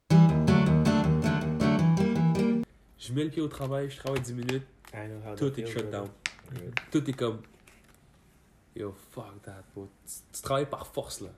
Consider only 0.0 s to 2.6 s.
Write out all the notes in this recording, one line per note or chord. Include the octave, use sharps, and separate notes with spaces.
E3 G3
D#2
D3 F#3 A3 D4
D#2
D3 F#3 A3 D4
D#2
D3 F#3 A3 D4
D#2
D3 F#3 A3 D4
E3
G3 A#3
E3
G3 A#3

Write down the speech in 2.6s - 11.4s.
je mets le pied au travail, je travaille 10 minutes, how tout est shut down. Tout est comme... Yo, fuck that, bro. Tu, tu travailles par force, là.